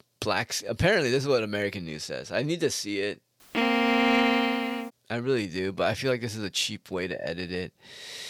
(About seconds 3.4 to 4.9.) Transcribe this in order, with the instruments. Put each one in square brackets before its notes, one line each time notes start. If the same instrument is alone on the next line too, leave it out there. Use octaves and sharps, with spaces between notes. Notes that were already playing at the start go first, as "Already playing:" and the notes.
[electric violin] A#3 C4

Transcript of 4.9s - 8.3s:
I really do, but I feel like this is a cheap way to edit it.